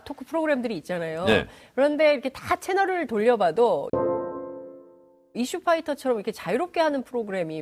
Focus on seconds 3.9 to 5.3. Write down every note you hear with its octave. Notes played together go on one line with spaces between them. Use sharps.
C#4 F4 A4 B4 C5 D#5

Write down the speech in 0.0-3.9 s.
토크 프로그램들이 있잖아요. 네. 그런데 이렇게 다 채널을 돌려봐도